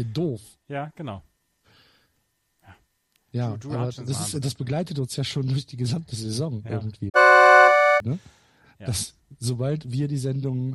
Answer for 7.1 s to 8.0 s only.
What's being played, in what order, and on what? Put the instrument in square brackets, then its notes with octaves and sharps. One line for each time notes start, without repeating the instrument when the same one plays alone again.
[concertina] F#4 C5 F#6 [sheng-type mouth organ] D5 F#5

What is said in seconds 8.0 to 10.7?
ne? Ja. Das, sobald wir die Sendung